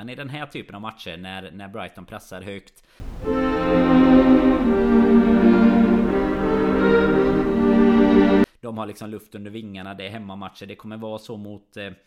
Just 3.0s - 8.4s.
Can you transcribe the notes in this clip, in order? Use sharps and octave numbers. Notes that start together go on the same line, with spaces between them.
F3 C4 D#4 A4
G4
G3 A#3 D4 G4
F4
D#3 G3 C4 G4
A4
A#4
G4
G3 A#3 D4 G4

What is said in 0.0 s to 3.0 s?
Men i den här typen av matcher när, när Brighton pressar högt.